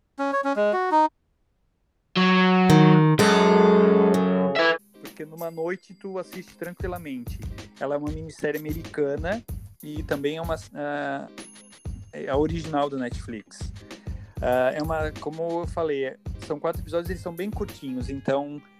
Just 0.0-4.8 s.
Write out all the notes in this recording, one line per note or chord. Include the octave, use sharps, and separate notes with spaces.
C#4
C#5
C#4
G#3
F#4
D#4
F#3
D#3
F#2 G#3 A4
C#3
B4 E5